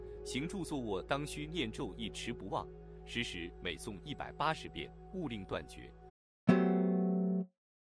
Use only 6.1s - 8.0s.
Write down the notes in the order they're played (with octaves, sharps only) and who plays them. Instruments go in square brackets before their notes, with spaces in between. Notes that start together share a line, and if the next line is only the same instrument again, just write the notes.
[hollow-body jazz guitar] F#3 A3 B3 G4 C5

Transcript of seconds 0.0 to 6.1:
行住坐卧当须念咒一持不忘，时时每诵一百八十遍，勿令断绝，